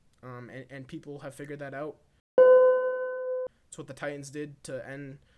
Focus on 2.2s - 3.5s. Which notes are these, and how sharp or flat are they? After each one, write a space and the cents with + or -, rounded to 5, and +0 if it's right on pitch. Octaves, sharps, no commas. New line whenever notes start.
C5 -45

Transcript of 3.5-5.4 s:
It's what the Titans did to end